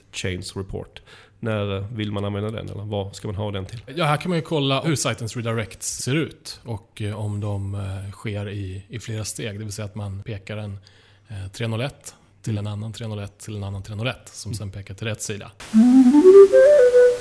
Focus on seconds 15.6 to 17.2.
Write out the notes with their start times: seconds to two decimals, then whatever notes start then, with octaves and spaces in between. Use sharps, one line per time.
15.74 A3
15.83 B3
15.93 C4
16.03 B3
16.12 D4
16.23 F#4
16.33 G4
16.52 C5
16.66 D5
16.79 B4
16.93 B4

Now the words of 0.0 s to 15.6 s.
Chains Report. När eh, vill man använda den eller vad ska man ha den till? Ja, här kan man ju kolla hur sajtens redirects ser ut och eh, om de eh, sker i, i flera steg. Det vill säga att man pekar en 301 till en annan 301 till en annan 301 som sen pekar till rätt sida.